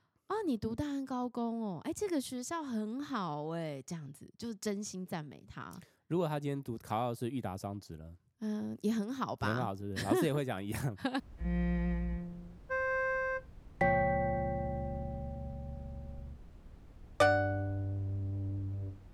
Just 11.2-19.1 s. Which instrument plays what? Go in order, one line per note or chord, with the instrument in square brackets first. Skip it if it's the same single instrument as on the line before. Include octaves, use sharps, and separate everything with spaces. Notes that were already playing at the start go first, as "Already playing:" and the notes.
[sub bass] A#1 [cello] F3
[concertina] C5
[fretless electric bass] C#2 A#2 F3 [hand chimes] C#5 G5 B6
[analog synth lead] G2 [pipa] D5 F#5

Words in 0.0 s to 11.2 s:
：“啊，你读大安高工哦，哎，这个学校很好哎，这样子就是真心赞美他。如果他今天读考到的是裕达商职了，嗯，也很好吧？很好，是不是？老师也会讲一样，